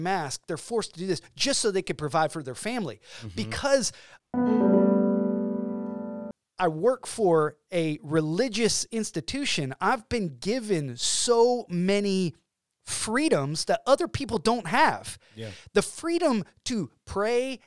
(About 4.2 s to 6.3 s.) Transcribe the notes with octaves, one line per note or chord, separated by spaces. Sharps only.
B3
A3
G3
G3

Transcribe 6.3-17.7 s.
I work for a religious institution, I've been given so many freedoms that other people don't have. Yeah. The freedom to pray